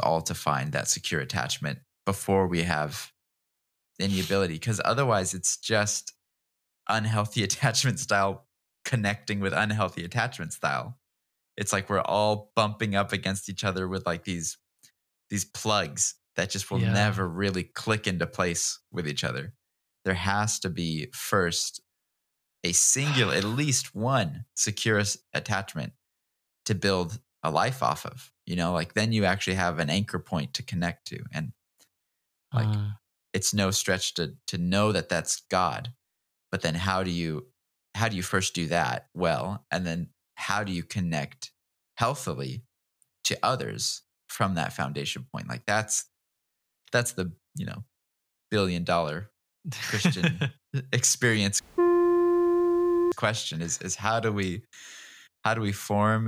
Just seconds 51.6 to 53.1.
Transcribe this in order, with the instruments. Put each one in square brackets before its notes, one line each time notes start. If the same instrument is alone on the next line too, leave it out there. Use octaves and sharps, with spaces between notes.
[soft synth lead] F4